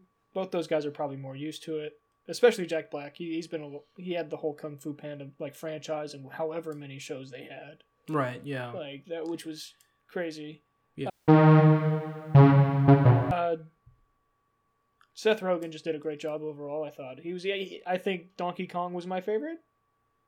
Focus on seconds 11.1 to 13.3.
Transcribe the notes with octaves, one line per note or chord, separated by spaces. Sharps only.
D#3
C#3
C#3
B2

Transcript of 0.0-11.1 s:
Both those guys are probably more used to it, especially Jack Black. He, he's been a, he had the whole Kung Fu Panda like franchise and however many shows they had, right, yeah. like that, which was crazy. Yeah.